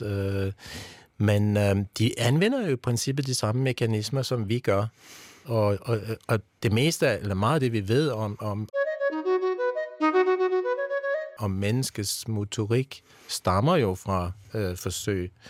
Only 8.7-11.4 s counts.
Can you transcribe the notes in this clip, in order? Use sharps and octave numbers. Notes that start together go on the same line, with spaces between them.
C#5
D#5
C#5
D#4
F#4
F#4
B4
D#5
D#4
F#4
F#4
F#4
F#4
B4
C#5
C#5
C#5
D#5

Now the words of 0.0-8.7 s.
Øh. Men øh, de anvender jo i princippet de samme mekanismer, som vi gør. Og, og, og det meste, eller meget af det, vi ved om, om,